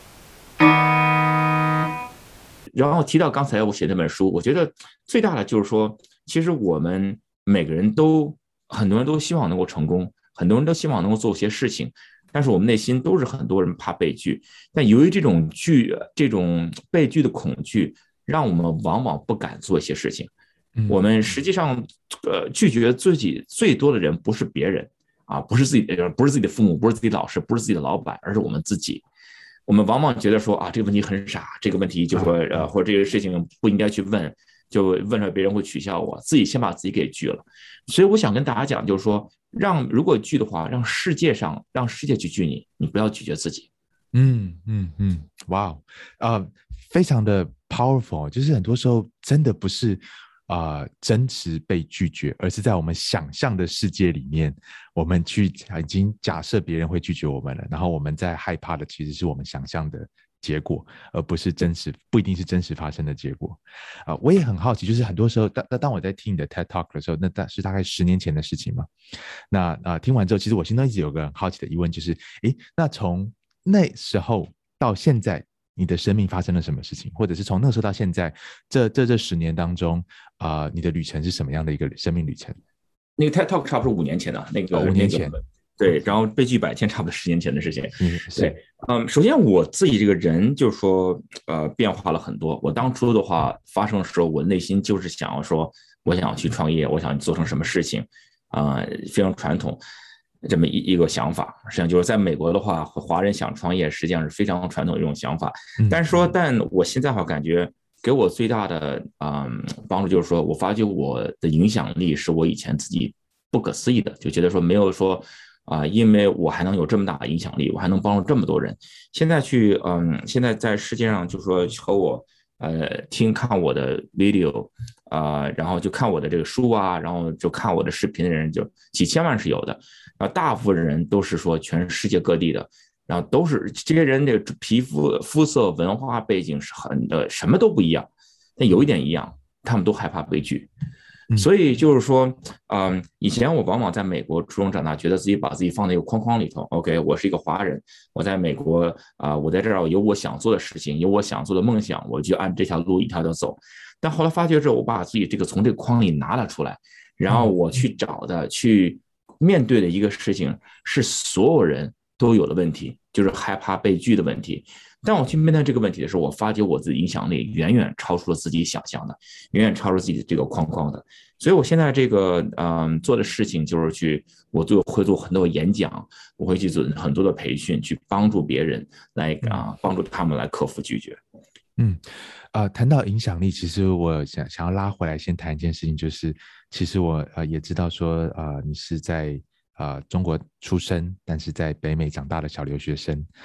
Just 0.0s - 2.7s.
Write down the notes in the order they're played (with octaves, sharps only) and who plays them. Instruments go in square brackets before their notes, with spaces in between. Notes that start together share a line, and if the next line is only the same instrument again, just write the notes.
[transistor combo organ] D#3 [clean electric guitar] B3 [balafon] D#4 D5 D6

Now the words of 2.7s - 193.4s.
然后提到刚才我写那本书，我觉得最大的就是说，其实我们每个人都很多人都希望能够成功，很多人都希望能够做些事情，但是我们内心都是很多人怕被拒。但由于这种拒，这种被拒的恐惧，让我们往往不敢做一些事情。我们实际上，呃，拒绝自己最多的人不是别人啊，不是自己的，不是自己的父母，不是自己的老师，不是自己的老板，而是我们自己。我们往往觉得说啊，这个问题很傻，这个问题就说呃，或者这个事情不应该去问，就问了别人会取笑我，自己先把自己给拒了。所以我想跟大家讲，就是说，让如果拒的话，让世界上让世界去拒你，你不要拒绝自己。嗯嗯嗯，哇，啊，非常的 powerful，就是很多时候真的不是。啊、真实被拒绝，而是在我们想象的世界里面，我们去已经假设别人会拒绝我们了，然后我们在害怕的其实是我们想象的结果，而不是真实，不一定是真实发生的结果。啊、呃，我也很好奇，就是很多时候，当当当我在听你的 TED Talk 的时候，那大是大概十年前的事情嘛？那啊、呃，听完之后，其实我心中一直有个很好奇的疑问，就是，诶，那从那时候到现在，你的生命发生了什么事情？或者是从那时候到现在，这这这十年当中，啊、呃，你的旅程是什么样的一个生命旅程？那个 TED Talk 差不多五年前的，那个、哦、五年前。对，然后被拒百天，差不多十年前的事情。嗯，对，嗯，首先我自己这个人就是说，呃，变化了很多。我当初的话发生的时候，我内心就是想要说，我想要去创业，我想做成什么事情，啊、呃，非常传统这么一一个想法。实际上就是在美国的话，华人想创业，实际上是非常传统的一种想法。但是说，但我现在的话感觉给我最大的嗯帮助就是说，我发觉我的影响力是我以前自己不可思议的，就觉得说没有说。啊，因为我还能有这么大的影响力，我还能帮助这么多人。现在去，嗯，现在在世界上，就是说和我，呃，听看我的 video，啊，然后就看我的这个书啊，然后就看我的视频的人就几千万是有的。然后大部分人都是说全世界各地的，然后都是这些人这个皮肤肤色、文化背景是很的，什么都不一样，但有一点一样，他们都害怕悲剧。所以就是说，嗯，以前我往往在美国初中长大，觉得自己把自己放在一个框框里头。OK，我是一个华人，我在美国啊，我在这儿有我想做的事情，有我想做的梦想，我就按这条路一条条走。但后来发觉之后，我把自己这个从这个框里拿了出来，然后我去找的、去面对的一个事情，是所有人都有的问题，就是害怕被拒的问题。当我去面对这个问题的时候，我发觉我自己影响力远远超出了自己想象的，远远超出自己的这个框框的。所以，我现在这个嗯做的事情就是去，我做会做很多演讲，我会去做很多的培训，去帮助别人来啊帮助他们来克服拒绝。嗯，呃，谈到影响力，其实我想想要拉回来先谈一件事情，就是其实我呃也知道说呃你是在。啊、中国出生，但是在北美长大的小留学生，